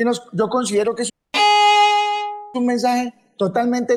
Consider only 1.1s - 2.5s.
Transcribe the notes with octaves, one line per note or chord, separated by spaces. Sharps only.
G#4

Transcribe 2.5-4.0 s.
un mensaje totalmente